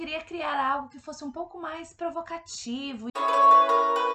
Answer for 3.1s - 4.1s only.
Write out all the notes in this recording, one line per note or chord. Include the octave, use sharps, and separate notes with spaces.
C#4 E4 G#4 C#5
B4
C#5
B4
A#4
B4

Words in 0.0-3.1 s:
queria criar algo que fosse um pouco mais provocativo